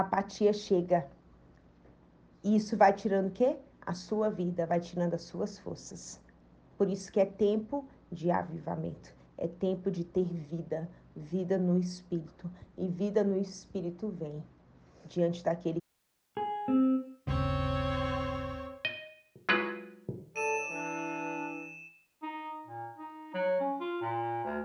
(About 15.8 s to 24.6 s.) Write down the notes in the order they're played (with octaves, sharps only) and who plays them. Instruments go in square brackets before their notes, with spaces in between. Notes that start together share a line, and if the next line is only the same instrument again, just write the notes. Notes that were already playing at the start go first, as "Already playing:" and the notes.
[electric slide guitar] G#4
C4
[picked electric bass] G1 D#2 C#3 [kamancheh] C4 C#5
[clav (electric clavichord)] D#5
F#3 G#3 E4 F4 B4
[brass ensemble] C#2 D5 [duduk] A4 [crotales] D#7 E7
[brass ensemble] E3 [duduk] D4
[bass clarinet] D#4
A#2
D#4
F#3
C#4
F4
A#2
D2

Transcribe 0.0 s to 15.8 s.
apatia chega. E isso vai tirando o quê? A sua vida, vai tirando as suas forças. Por isso que é tempo de avivamento. É tempo de ter vida, vida no Espírito. E vida no Espírito vem diante daquele